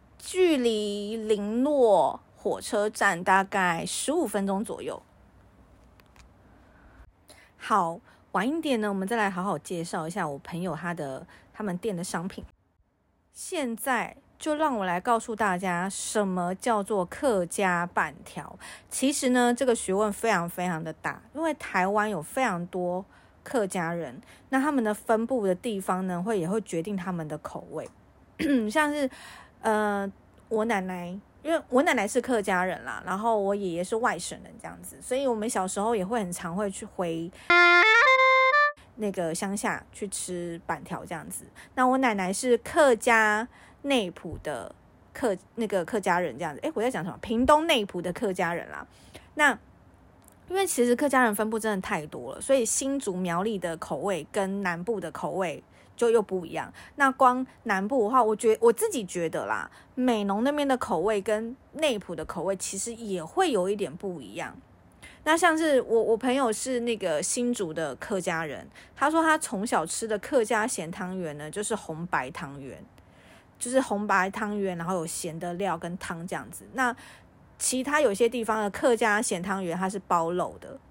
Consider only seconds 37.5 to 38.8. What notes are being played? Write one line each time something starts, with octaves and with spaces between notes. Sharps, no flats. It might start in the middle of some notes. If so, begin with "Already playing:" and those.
Already playing: F4
A4
A#4
D5
C5
C5
D5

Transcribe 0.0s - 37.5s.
距离林落火车站大概十五分钟左右。好，晚一点呢，我们再来好好介绍一下我朋友他的他们店的商品。现在。就让我来告诉大家，什么叫做客家板条。其实呢，这个学问非常非常的大，因为台湾有非常多客家人，那他们的分布的地方呢，会也会决定他们的口味。像是呃，我奶奶，因为我奶奶是客家人啦，然后我爷爷是外省人，这样子，所以我们小时候也会很常会去回